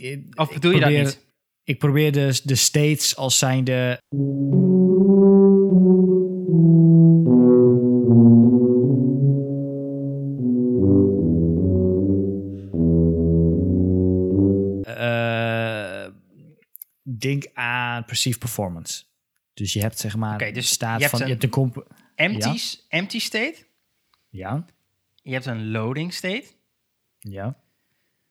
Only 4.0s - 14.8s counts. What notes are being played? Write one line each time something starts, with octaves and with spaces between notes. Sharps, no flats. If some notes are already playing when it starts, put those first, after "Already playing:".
C#3
F#3
G3
F#3
F#3
E3
B2
B2
A#2
B2
C#3
C#3
B2
G2
E2
F#2
G2
E2
E2
F#2
G2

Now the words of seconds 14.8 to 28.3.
Uh, denk aan perceived performance. Dus je hebt zeg maar. Okay, dus staat je van. een je hebt een comp empty, ja? empty state. Ja. Je hebt een loading state. Ja.